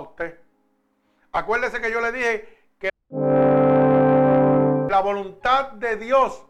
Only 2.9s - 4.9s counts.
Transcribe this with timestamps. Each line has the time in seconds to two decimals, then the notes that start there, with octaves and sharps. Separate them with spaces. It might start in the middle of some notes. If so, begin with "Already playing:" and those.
3.13 D3 G3 C4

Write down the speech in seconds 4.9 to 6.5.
la voluntad de Dios